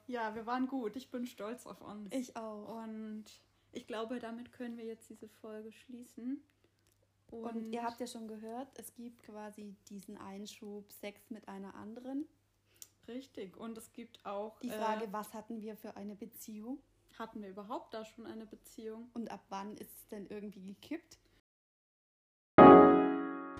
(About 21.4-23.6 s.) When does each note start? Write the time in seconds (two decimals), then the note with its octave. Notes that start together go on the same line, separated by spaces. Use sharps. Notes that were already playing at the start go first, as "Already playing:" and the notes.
22.58 F#3 C#4 E4 G#4 D#5 F#5